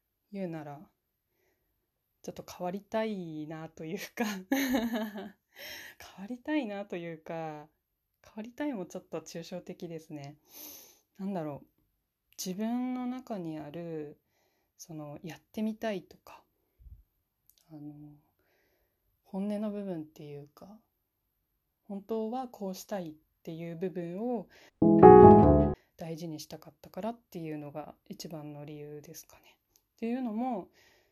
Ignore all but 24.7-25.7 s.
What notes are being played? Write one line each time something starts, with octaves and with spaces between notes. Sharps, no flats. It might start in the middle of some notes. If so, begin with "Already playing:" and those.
E3 G#3
B1 F#4 G#4
A2 E3 G#3
D2